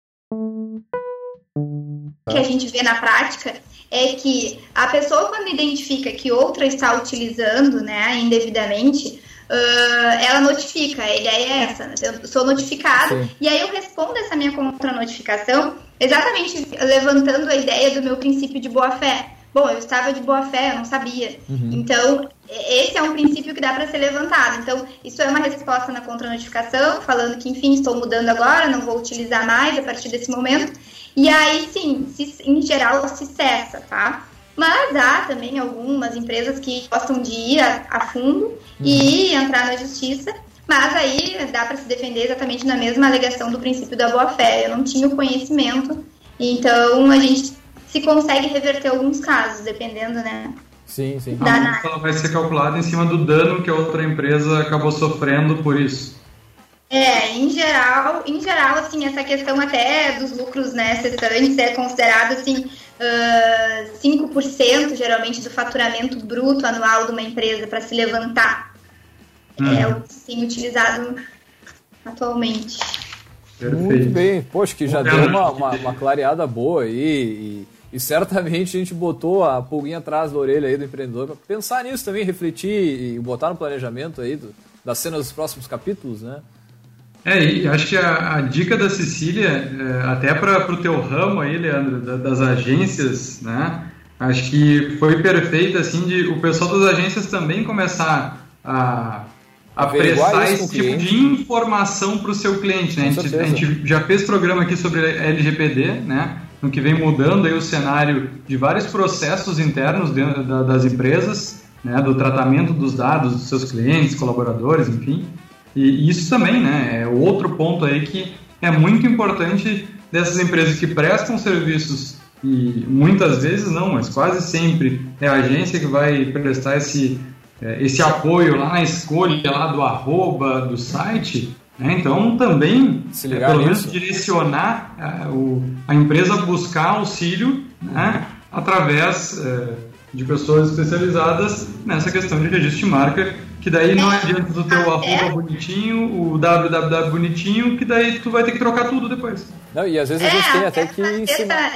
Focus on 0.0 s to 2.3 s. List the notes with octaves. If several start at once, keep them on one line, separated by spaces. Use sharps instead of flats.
A3
B4
D3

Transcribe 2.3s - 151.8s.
que a gente vê na prática, é que a pessoa, quando identifica que outra está utilizando, né, indevidamente, uh, ela notifica. A ideia é essa, né? eu sou notificada, Sim. e aí eu respondo essa minha contra-notificação exatamente levantando a ideia do meu princípio de boa-fé. Bom, eu estava de boa fé, eu não sabia. Uhum. Então, esse é um princípio que dá para ser levantado. Então, isso é uma resposta na contra-notificação, falando que, enfim, estou mudando agora, não vou utilizar mais a partir desse momento. E aí, sim, se, em geral, se cessa, tá? Mas há também algumas empresas que gostam de ir a, a fundo uhum. e entrar na justiça mas aí dá para se defender exatamente na mesma alegação do princípio da boa-fé. Eu não tinha o conhecimento, então a gente se consegue reverter alguns casos, dependendo, né? Sim, sim. Da a ela vai ser calculada em cima do dano que a outra empresa acabou sofrendo por isso. É, em geral, em geral, assim, essa questão até dos lucros né, cessantes é considerado assim, uh, 5% geralmente do faturamento bruto anual de uma empresa para se levantar. Hum. É o que tem utilizado atualmente. Perfeito. Muito bem, poxa, que já deu uma, uma, uma clareada boa aí e, e, certamente a gente botou a pulguinha atrás da orelha aí do empreendedor para pensar nisso também, refletir e botar no planejamento aí do, das cenas dos próximos capítulos, né? É, e acho que a, a dica da Cecília, é, até para o teu ramo aí, Leandro, da, das agências, né? Acho que foi perfeita, assim, de o pessoal das agências também começar a a prestar esse tipo de informação para o seu cliente. Né? A gente, a, gente, já fez programa aqui sobre LGPD, né? no que vem mudando aí o cenário de vários processos internos dentro da, das empresas, né? do tratamento dos dados dos seus clientes, colaboradores, enfim. E isso também né? é outro ponto aí que é muito importante dessas empresas que prestam serviços e muitas vezes não, mas quase sempre é a agência que vai prestar esse é, esse apoio lá na escolha lá do arroba do site, né? então também Se ligar é, pelo menos direcionar a, é, o, a empresa buscar auxílio né? através de pessoas especializadas nessa questão de registro de marca, que daí não é adianta do teu arroba bonitinho, o www bonitinho, que daí tu vai ter que trocar tudo depois. Não, e às vezes a gente tem até que ensinar.